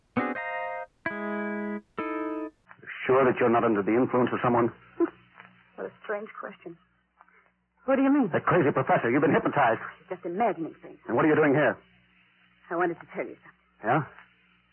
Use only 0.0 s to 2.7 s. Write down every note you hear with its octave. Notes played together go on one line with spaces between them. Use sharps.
B3 C4 D4 F#4 G#4
C5 D#5 F5 A#5
G#3 E4
D#4 E4 A4